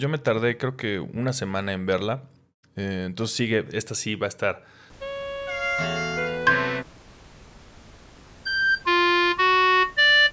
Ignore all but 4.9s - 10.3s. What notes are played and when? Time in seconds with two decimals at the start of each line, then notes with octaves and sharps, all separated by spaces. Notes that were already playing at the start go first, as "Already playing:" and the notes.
5.02 C#5
5.47 F5
5.78 E2 A3 F#4
6.17 B4
6.47 C3 F#3 A3 C6 G6 G#6
8.46 G6
8.87 F4
9.38 F#4
9.97 D5